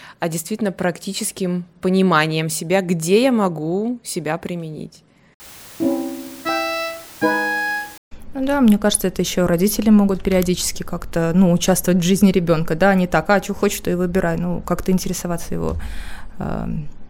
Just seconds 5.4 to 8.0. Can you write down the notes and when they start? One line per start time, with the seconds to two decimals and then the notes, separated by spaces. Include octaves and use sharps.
5.80 C4 C#4 E4
6.46 E4 E5 G5
7.22 G#3 D#4 B4 G#5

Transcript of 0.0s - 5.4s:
а действительно практическим пониманием себя, где я могу себя применить.